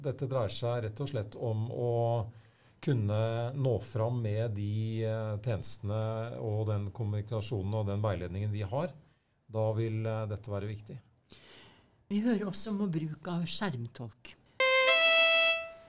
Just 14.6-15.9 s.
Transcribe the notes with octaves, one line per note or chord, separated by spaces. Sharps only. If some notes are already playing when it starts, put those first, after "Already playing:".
Already playing: C5
E5